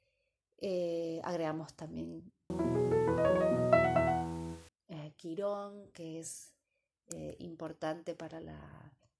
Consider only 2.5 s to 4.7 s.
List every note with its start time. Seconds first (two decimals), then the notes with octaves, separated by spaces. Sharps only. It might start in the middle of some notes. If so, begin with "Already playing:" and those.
Already playing: E2 F#3
2.59 E4
2.64 B2
2.75 G#4
2.86 E2
2.91 A4
3.07 E2 B4
3.18 D#5
3.25 C#5
3.29 F#3
3.35 C#5
3.41 D#5
3.51 B2
3.56 D#5
3.73 E2 E5
3.84 F#5
3.95 E2 E5
4.07 F#5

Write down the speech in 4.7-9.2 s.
eh, Quirón, que es eh, importante para la,